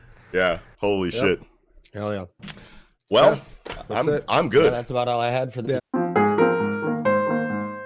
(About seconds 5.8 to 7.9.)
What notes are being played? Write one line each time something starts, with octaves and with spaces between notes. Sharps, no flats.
F3 C4
G#2 G#4
F3 C4 A#4
G#2
D#3 A#3
G#2 C5
D#3 A#3
G#2